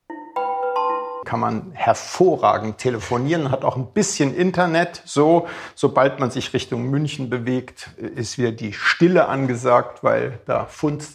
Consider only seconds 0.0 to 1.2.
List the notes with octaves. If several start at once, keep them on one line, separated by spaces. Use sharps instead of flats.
E4
B4 G5 B5
B4
A5 C6
E4